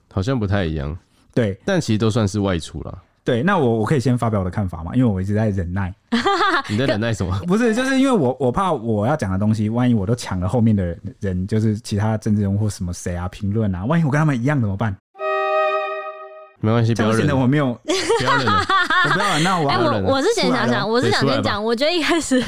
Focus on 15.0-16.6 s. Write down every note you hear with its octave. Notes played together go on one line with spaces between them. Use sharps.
G4 D#5